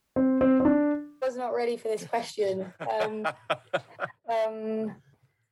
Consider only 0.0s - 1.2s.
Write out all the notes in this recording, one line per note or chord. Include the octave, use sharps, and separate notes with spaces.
C4
C4
C4
D4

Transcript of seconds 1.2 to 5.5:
was not ready for this question. Um, um,